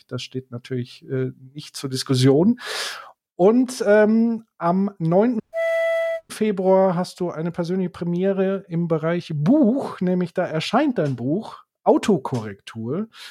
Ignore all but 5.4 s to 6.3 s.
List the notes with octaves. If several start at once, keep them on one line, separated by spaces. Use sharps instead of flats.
E5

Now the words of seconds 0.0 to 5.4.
Das steht natürlich äh, nicht zur Diskussion. Und ähm, am 9.